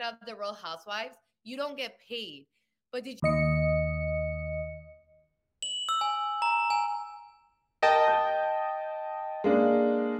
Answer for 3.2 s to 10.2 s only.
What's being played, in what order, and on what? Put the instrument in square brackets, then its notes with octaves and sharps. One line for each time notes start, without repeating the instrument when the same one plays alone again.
[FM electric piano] D#2 D#5 C#7
[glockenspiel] F#7
E6
G#5
A#5
G#5
[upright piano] A#4 [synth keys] D#5 G5 A5
[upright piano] G6
G#3 A#3 D4